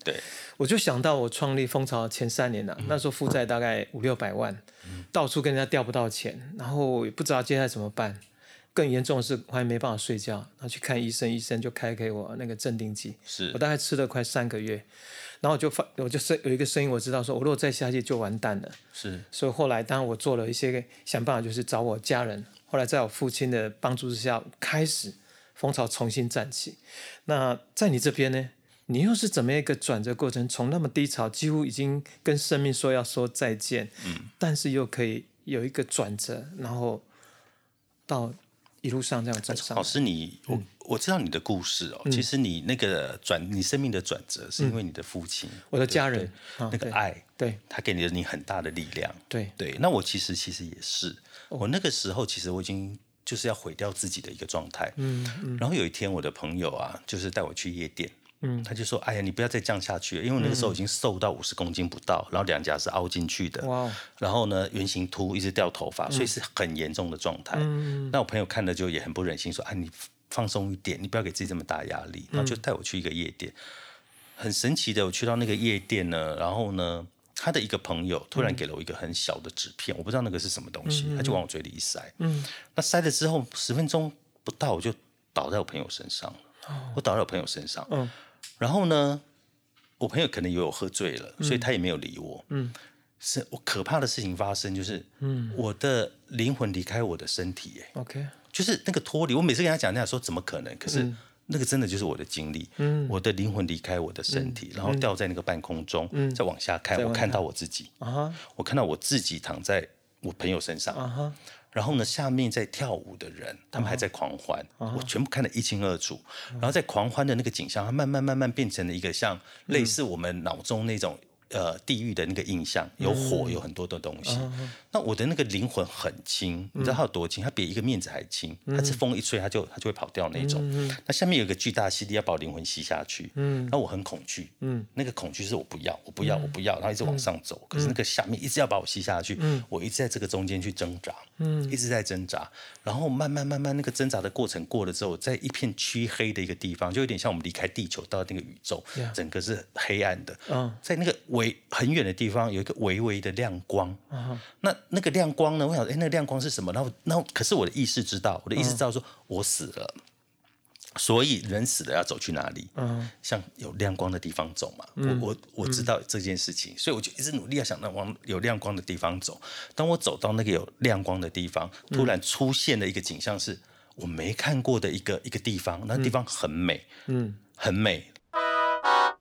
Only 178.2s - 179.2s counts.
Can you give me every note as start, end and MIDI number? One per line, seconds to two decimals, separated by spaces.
178.35 178.76 64
178.35 178.76 71
178.35 178.76 75
178.84 179.07 61
178.84 179.07 63
178.84 179.07 66
178.84 179.07 67
178.84 179.07 71